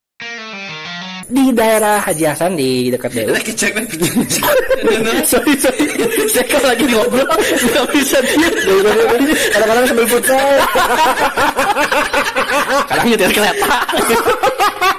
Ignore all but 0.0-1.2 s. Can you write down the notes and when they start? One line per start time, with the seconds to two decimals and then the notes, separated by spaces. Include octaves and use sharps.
0.22 A#3
0.38 A3
0.53 G3
0.69 D#3
0.85 F3
1.01 F#3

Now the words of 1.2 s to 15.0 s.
di daerah Haji Hasan di dekat DU. Lagi cek lagi. sorry sorry, saya kan lagi ngobrol nggak bisa diam. Kadang-kadang sambil futsal. Kadang nyetir kereta.